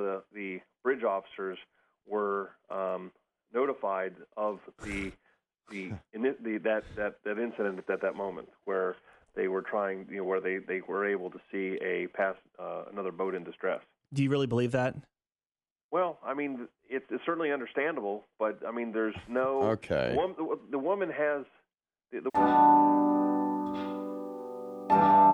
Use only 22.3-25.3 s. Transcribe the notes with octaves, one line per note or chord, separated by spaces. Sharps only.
B2 G3 B3 D4 A5
G2 E3 G3 D4 A5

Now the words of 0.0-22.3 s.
the, the bridge officers were um, notified of the the, the that, that that incident at that moment where they were trying you know where they, they were able to see a pass uh, another boat in distress. Do you really believe that? Well, I mean, it's, it's certainly understandable, but I mean, there's no. Okay. The woman, the, the woman has the, the